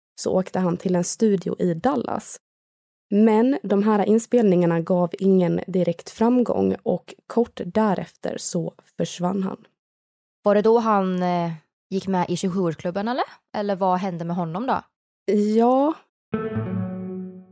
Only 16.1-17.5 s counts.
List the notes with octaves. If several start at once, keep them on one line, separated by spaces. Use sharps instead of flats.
A3
A3
A2
F#3